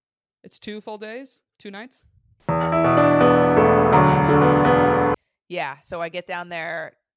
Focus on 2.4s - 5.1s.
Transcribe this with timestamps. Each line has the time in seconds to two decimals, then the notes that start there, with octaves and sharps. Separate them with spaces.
2.49 E2
2.72 E4
2.84 B2
2.97 D4
3.21 E1 B3
3.57 E1 A3
3.93 D2 F#3
4.29 D3
4.41 B3
4.65 E1 B3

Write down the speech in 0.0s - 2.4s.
It's two full days, two nights.